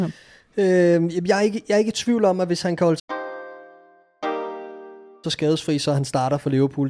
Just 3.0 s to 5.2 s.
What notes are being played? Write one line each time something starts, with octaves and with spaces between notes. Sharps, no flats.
F3 D#4 G4 C5
G3 A#3 D#4 G4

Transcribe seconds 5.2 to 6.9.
sig skadesfri, så han starter for Liverpool.